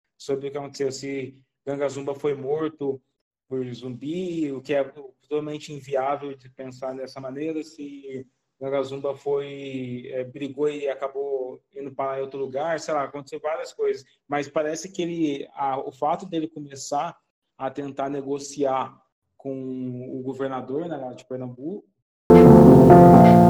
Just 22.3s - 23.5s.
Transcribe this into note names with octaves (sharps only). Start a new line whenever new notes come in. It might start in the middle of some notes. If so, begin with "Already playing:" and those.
Already playing: E2 F3 A4
D2
C3
F3
A#1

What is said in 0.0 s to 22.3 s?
sobre o que aconteceu, se Gangazumba foi morto por zumbi, o que é totalmente inviável de pensar dessa maneira, se Gangazumba foi, é, brigou e acabou indo para outro lugar, sei lá, aconteceu várias coisas, mas parece que ele, a, o fato dele começar a tentar negociar com o governador né, de Pernambuco,